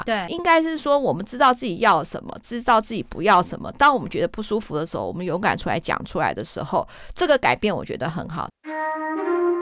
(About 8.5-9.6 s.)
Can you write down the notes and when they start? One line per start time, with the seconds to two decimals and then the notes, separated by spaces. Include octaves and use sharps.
8.65 D#4
9.16 G4
9.23 F4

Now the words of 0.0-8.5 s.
对，应该是说我们知道自己要什么，知道自己不要什么。当我们觉得不舒服的时候，我们勇敢出来讲出来的时候，这个改变我觉得很好。